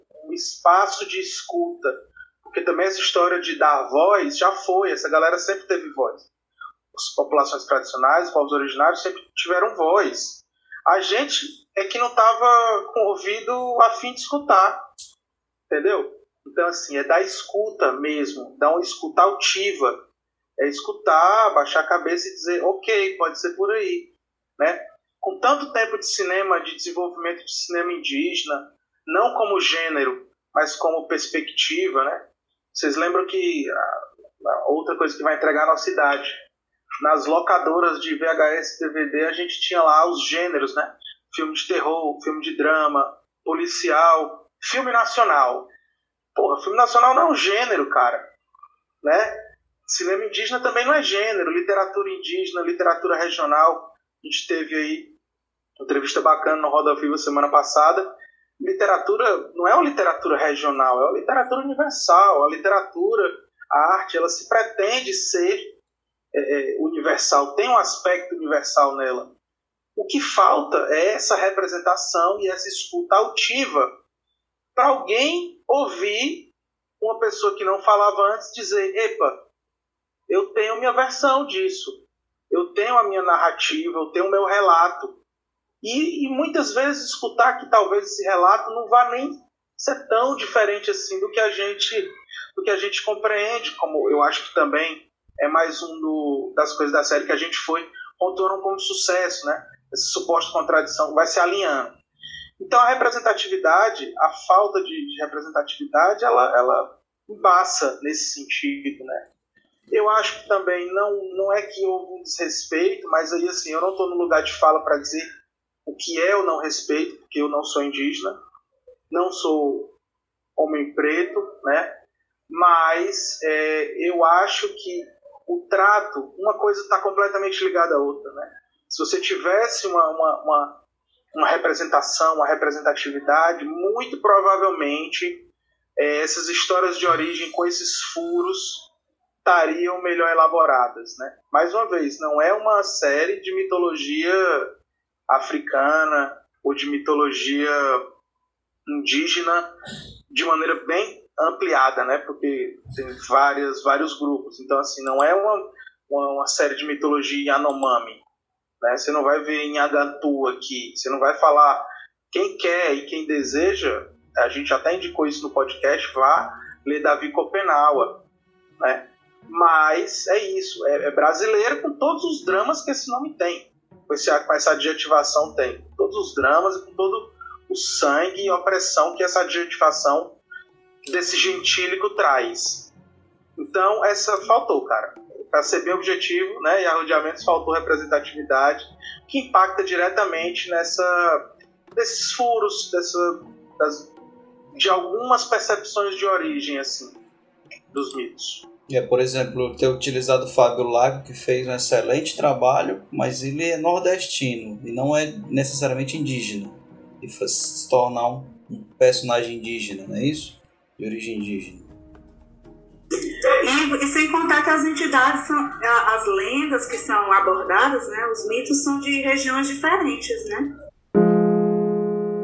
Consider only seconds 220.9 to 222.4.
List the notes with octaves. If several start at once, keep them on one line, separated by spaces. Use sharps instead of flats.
F3 G#3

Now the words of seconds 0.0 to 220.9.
um espaço de escuta, porque também essa história de dar voz já foi, essa galera sempre teve voz as populações tradicionais, os povos originários sempre tiveram voz. A gente é que não estava com o ouvido a fim de escutar, entendeu? Então, assim, é da escuta mesmo, dar uma escuta altiva. É escutar, baixar a cabeça e dizer, ok, pode ser por aí, né? Com tanto tempo de cinema, de desenvolvimento de cinema indígena, não como gênero, mas como perspectiva, né? Vocês lembram que a, a outra coisa que vai entregar a nossa idade, nas locadoras de VHS DVD a gente tinha lá os gêneros, né? Filme de terror, filme de drama, policial, filme nacional. Porra, filme nacional não é um gênero, cara. Né? Cinema indígena também não é gênero. Literatura indígena, literatura regional. A gente teve aí uma entrevista bacana no Roda Viva semana passada. Literatura não é uma literatura regional, é uma literatura universal. A literatura, a arte, ela se pretende ser é, é, universal, tem um aspecto universal nela. O que falta é essa representação e essa escuta altiva para alguém ouvir uma pessoa que não falava antes dizer: epa, eu tenho minha versão disso, eu tenho a minha narrativa, eu tenho o meu relato. E, e muitas vezes escutar que talvez esse relato não vá nem ser tão diferente assim do que a gente do que a gente compreende, como eu acho que também é mais um do, das coisas da série que a gente foi pontuando como sucesso, né? Essa suposta contradição vai se alinhando. Então a representatividade, a falta de, de representatividade, ela, ela embaça nesse sentido, né? Eu acho que também não, não é que houve um desrespeito, mas aí assim, eu não estou no lugar de fala para dizer o que é ou não respeito, porque eu não sou indígena, não sou homem preto, né? Mas é, eu acho que o trato, uma coisa está completamente ligada à outra, né? Se você tivesse uma, uma, uma, uma representação, uma representatividade, muito provavelmente é, essas histórias de origem com esses furos estariam melhor elaboradas, né? Mais uma vez, não é uma série de mitologia africana ou de mitologia indígena de maneira bem ampliada, né? Porque tem várias, vários grupos. Então, assim, não é uma, uma, uma série de mitologia Yanomami. Né? Você não vai ver em Agantu aqui. Você não vai falar quem quer e quem deseja. A gente até indicou isso no podcast. Vá ler Davi Copenaua, né? Mas é isso, é, é, brasileiro com todos os dramas que esse nome tem, com, esse, com essa adjetivação tem. Todos os dramas e com todo o sangue e opressão que essa adjetivação desse gentílico traz. Então, essa faltou, cara. Para ser bem objetivo, né, e arrodeamentos faltou representatividade, que impacta diretamente nessa desses furos, dessa, das, de algumas percepções de origem, assim, dos mitos. É, por exemplo, ter utilizado o Fábio Lago, que fez um excelente trabalho, mas ele é nordestino e não é necessariamente indígena. E se tornar um, personagem indígena, não é isso? De origem indígena. E, e, sem contar que as entidades são, as lendas que são abordadas, né, os mitos são de regiões diferentes, né?